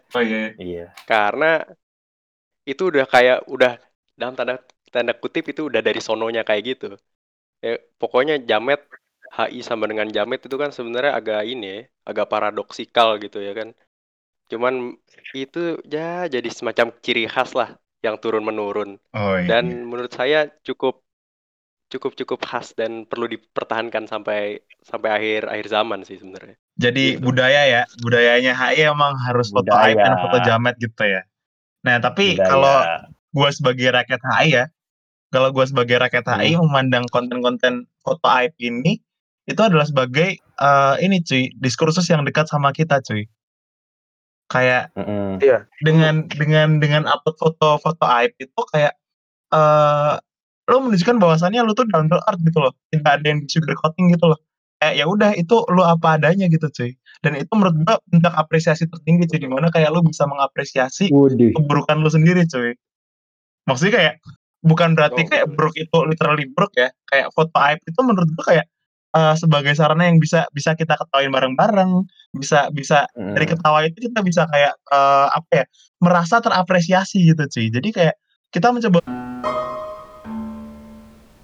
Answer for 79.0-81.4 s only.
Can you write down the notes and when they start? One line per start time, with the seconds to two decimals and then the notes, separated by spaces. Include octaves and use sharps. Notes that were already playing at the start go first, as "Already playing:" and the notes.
79.07 B2
79.44 D#5 C6 C#6 D#6
80.24 D2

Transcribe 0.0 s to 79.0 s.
oh iya Iya. karena itu udah kayak udah dalam tanda tanda kutip itu udah dari sononya kayak gitu. Ya, pokoknya jamet HI sama dengan jamet itu kan sebenarnya agak ini ya, agak paradoksikal gitu ya kan. Cuman itu ya jadi semacam ciri khas lah yang turun menurun oh iya dan menurut saya cukup cukup cukup khas dan perlu dipertahankan sampai sampai akhir akhir zaman sih sebenarnya. jadi Gitu. budaya ya budayanya HI emang harus foto Budaya. aib dan foto jamet gitu ya nah tapi Budaya. kalau gue sebagai rakyat HI ya kalau gue sebagai rakyat Hmm. HI memandang konten-konten foto aib ini itu adalah sebagai eh, ini cuy diskursus yang dekat sama kita cuy kayak Mm-mm. dengan dengan dengan upload foto-foto aib itu kayak eh lo menunjukkan bahwasannya lo tuh down to earth gitu loh. Tidak ada yang sugar coating gitu loh. Kayak ya udah itu lo apa adanya gitu cuy. Dan itu menurut gua bentuk apresiasi tertinggi cuy di mana kayak lo bisa mengapresiasi Waduh. keburukan lo sendiri cuy. Maksudnya kayak bukan berarti Oh, kayak buruk itu literally buruk ya. Kayak foto aib itu menurut gua kayak eh, sebagai sarana yang bisa bisa kita ketawain bareng-bareng bisa bisa Mm. dari ketawa itu kita bisa kayak eh, apa ya merasa terapresiasi gitu cuy. Jadi kayak kita mencoba